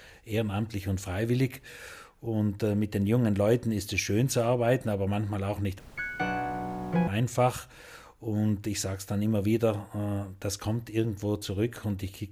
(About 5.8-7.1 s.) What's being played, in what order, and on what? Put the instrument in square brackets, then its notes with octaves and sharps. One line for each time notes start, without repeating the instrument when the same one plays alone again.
[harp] F#6 G#6 C#7
B1 D4 F#5 E7
F3 B4 G#5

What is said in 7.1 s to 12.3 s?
einfach. Und ich sage es dann immer wieder, äh, das kommt irgendwo zurück und ich kriege